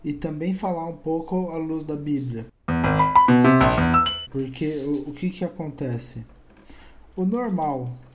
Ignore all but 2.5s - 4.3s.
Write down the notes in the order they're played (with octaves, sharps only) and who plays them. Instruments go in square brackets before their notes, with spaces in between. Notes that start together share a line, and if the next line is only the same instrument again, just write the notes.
[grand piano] E2
G#1
B5
B5
B2
C3
A#1
E2
E6
F#7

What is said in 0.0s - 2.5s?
E também falar um pouco à luz da Bíblia.